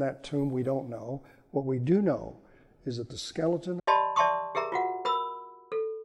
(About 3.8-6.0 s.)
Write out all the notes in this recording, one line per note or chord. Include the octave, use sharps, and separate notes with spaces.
G4 D5 D#5 A5 B5 C6
D5 E5 A5 C6 C#6 D#6
G4 G#4 A#4 E5 A#5
F4 F#4 F#5
A#4 B5 E6
A4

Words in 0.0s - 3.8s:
that tomb, we don't know. What we do know is that the skeleton